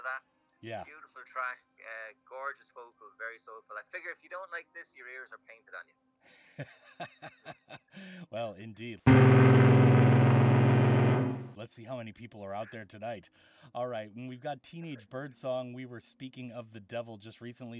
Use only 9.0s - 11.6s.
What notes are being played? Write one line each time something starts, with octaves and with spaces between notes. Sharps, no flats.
A2 C3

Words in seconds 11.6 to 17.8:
Let's see how many people are out there tonight. All right. When we've got Teenage Birdsong, we were speaking of the devil just recently.